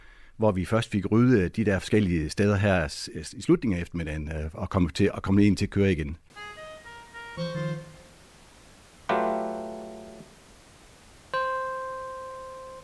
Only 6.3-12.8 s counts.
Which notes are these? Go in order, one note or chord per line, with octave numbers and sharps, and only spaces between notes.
G#4
D#5
A#4
A#4
E3 F3 C5 C#6
D#3 F3 F4
F#3 A3 F4 G4 B4
C5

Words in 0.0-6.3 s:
hvor vi først fik ryddet de der forskellige steder her i slutningen af eftermiddagen, øh, og komme, til, og komme ind til at køre igen.